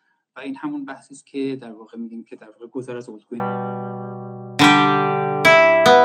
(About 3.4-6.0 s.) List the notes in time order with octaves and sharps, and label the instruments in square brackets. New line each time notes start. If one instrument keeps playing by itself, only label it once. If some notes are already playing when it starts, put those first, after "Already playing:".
Already playing: [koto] B2 G3
D3 G3 G4
E4
B3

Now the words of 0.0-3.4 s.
و این همون بحثی است که در واقع میگیم که در واقع گذر از الگوی